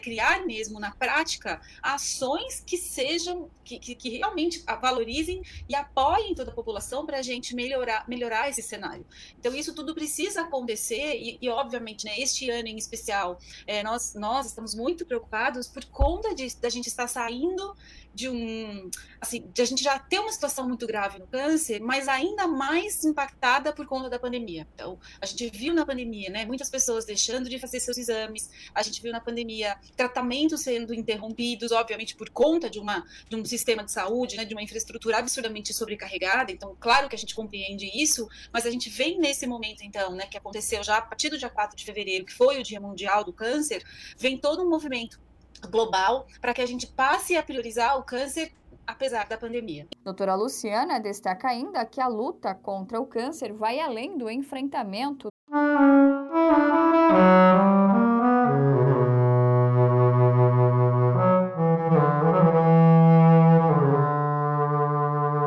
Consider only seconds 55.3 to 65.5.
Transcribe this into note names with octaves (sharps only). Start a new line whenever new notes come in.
D4
C#4
E4
D4
E4
E4
F#3
G3
G3
A#3
B3
C#3
B2
C#3
B2
F#3
E3
E3
E3
D3
E3
F#3
E3
E3
E3
D3
C#3
D3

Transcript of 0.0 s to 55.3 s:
criar mesmo na prática ações que sejam, que, que, que realmente valorizem e apoiem toda a população para a gente melhorar, melhorar esse cenário. Então, isso tudo precisa acontecer, e, e obviamente, né, este ano em especial, é, nós, nós estamos muito preocupados por conta de, da gente estar saindo de um. Assim, de a gente já ter uma situação muito grave no câncer, mas ainda mais impactada por conta da pandemia. Então, a gente viu na pandemia, né, muitas pessoas deixando de fazer seus exames, a gente viu na pandemia tratamentos sendo interrompidos, obviamente, por conta de, uma, de um sistema de saúde, né, de uma infraestrutura absurdamente sobrecarregada. Então, claro que a gente compreende isso, mas a gente vem nesse momento, então, né, que aconteceu já a partir do dia 4 de fevereiro, que foi o Dia Mundial do Câncer, vem todo um movimento global para que a gente passe a priorizar o câncer apesar da pandemia. Doutora Luciana destaca ainda que a luta contra o câncer vai além do enfrentamento